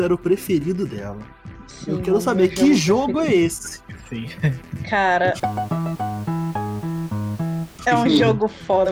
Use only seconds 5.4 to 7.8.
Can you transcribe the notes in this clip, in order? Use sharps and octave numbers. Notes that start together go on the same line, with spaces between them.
G#2 F#5
F#5
E3 E5
E5
G#2 F#5
E3
G#2 G#5
E3
G#2
E3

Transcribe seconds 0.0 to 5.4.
era o preferido dela. eu Sim, quero mano, saber que jogo é esse. Sim. Cara,